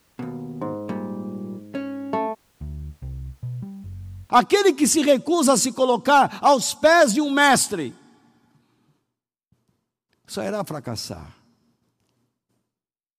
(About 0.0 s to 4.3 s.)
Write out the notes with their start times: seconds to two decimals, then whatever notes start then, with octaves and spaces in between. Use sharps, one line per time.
0.19 D#2 B2
0.61 G#2
0.89 A#2 G3
1.75 C#4
2.13 A3
2.61 D2
3.02 C2
3.43 B2
3.62 G3
3.84 F#1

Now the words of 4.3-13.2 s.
aquele que se recusa a se colocar aos pés de um mestre, só irá fracassar.